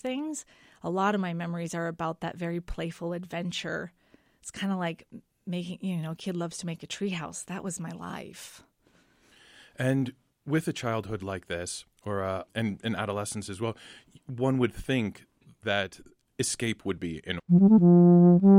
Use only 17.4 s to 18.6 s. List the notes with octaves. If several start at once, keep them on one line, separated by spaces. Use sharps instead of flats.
F3
G3
A3
F3
G3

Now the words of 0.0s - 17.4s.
things, a lot of my memories are about that very playful adventure it's kind of like making, you know, kid loves to make a treehouse. That was my life. And with a childhood like this, or uh, and, and adolescence as well, one would think that escape would be in